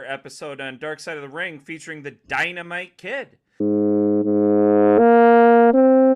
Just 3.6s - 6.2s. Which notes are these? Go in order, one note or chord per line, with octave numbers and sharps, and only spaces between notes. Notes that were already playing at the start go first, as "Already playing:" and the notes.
Already playing: G#2
G#2
A#3
C4